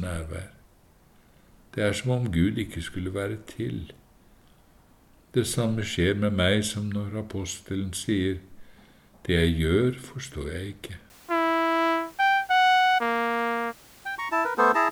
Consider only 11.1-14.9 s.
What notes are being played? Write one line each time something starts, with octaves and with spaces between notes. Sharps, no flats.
E4
G5
F#5
A#3
G5
A#5 C#6
E4 A5
A#4 B4
A3 B3 A4 C5
E4 G#4 A5 A#5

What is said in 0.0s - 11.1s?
nærvær. Det er som om Gud ikke skulle være til. Det samme skjer med meg som når apostelen sier, Det jeg gjør, forstår jeg ikke,